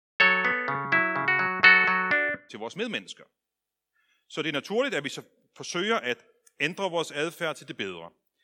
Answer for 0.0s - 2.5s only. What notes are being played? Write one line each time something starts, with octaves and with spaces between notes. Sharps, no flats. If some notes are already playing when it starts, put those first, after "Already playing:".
F#3 A4 C#5
B3
C#3
F#3 E4
C#3
F#4
F#3
F#3 F#4 A4
F#3
D4